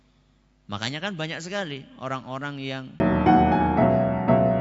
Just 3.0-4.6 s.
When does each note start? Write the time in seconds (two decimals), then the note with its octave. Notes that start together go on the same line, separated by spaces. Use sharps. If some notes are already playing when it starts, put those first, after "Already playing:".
Already playing: E1 D#2 D#3 F#3 E5
3.26 E1 D#2 D#3 F#3 F#5
3.52 G#5
3.77 C#2 B2 F#3 E5
4.28 C#2 B2 F#3 E5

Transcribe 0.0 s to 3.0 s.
Makanya kan banyak sekali orang-orang yang